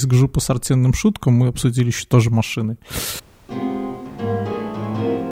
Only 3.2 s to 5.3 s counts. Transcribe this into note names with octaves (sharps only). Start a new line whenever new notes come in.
C3 D#3 G#3 B3 F4 G4
D2
G#2 G3 A#3
E3 A3 D4 G#4
A2 E3 G#3
C3 F3 B3 E4 A#4